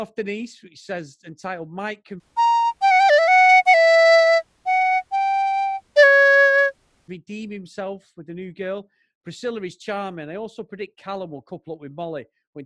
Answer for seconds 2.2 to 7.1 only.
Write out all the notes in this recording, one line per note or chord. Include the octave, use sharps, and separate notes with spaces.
A#5
G5
F#5
G5
D5
E5
F#5
F#5
E5
F#5
G5
D5
C#5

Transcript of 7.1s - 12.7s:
redeem himself with a new girl. Priscilla is charming. I also predict Callum will couple up with Molly. When